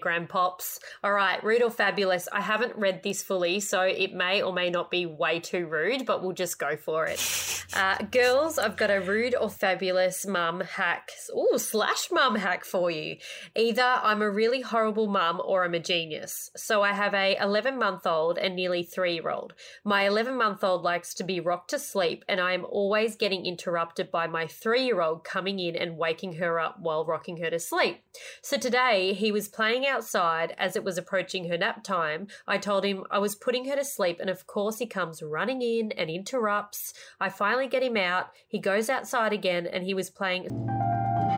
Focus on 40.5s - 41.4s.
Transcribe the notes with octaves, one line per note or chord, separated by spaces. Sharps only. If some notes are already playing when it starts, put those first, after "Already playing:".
Already playing: C2 A#2 G3 C#4
G5
F5
G5
F5
F3 G#3 D#4 G5